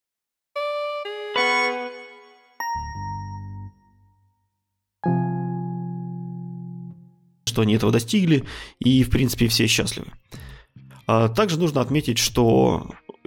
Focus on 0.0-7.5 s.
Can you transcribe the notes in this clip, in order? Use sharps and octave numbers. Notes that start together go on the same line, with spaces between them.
D5
G#4
B3 F4 B4 C#6
A#5
D1
G1
C3 F3 G#5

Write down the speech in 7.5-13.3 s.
что они этого достигли, и, в принципе, все счастливы. А также нужно отметить, что